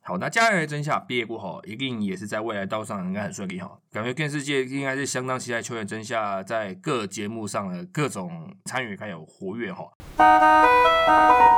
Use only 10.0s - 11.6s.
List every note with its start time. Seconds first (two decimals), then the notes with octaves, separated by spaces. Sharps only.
10.19 D#4 F#5
10.41 D#4
10.63 B4
10.84 E5
11.07 D#4 F#5
11.18 F#5
11.29 B4 B5
11.40 A#5